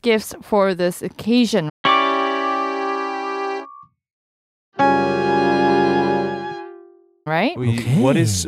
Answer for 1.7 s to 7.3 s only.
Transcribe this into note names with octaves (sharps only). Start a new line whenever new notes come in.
C#4 E4 G4 D5 C#6 D6
F#2 C#3 G3 C#4 F4 G4 G#5